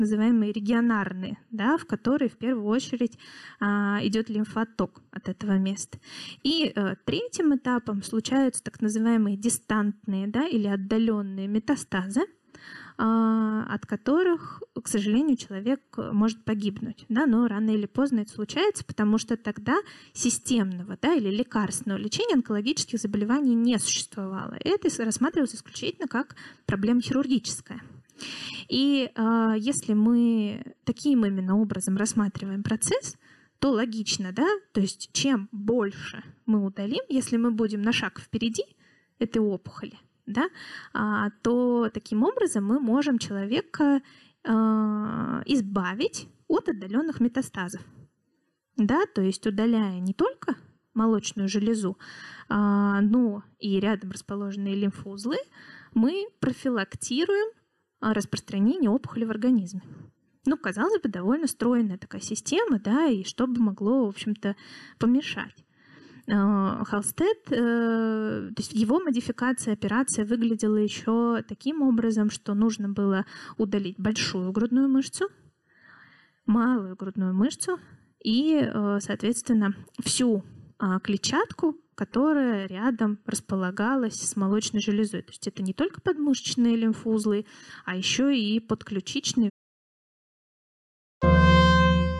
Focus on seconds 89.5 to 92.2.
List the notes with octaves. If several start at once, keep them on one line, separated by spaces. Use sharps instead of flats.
D#2 F3 C5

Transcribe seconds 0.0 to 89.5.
называемые регионарные, да, в которые в первую очередь а, идет лимфоток от этого места. И а, третьим этапом случаются так называемые дистантные да, или отдаленные метастазы, от которых, к сожалению, человек может погибнуть. Да? Но рано или поздно это случается, потому что тогда системного да, или лекарственного лечения онкологических заболеваний не существовало. Это рассматривалось исключительно как проблема хирургическая. И э, если мы таким именно образом рассматриваем процесс, то логично, да, то есть чем больше мы удалим, если мы будем на шаг впереди этой опухоли, да, а, то таким образом мы можем человека а, избавить от отдаленных метастазов. Да, то есть удаляя не только молочную железу, а, но и рядом расположенные лимфоузлы, мы профилактируем распространение опухоли в организме. Ну, казалось бы, довольно стройная такая система, да, и что бы могло, в общем-то, помешать. Халстед, э, то есть его модификация операция выглядела еще таким образом, что нужно было удалить большую грудную мышцу, малую грудную мышцу и, э, соответственно, всю а, клетчатку, которая рядом располагалась с молочной железой. То есть это не только подмышечные лимфоузлы, а еще и подключичные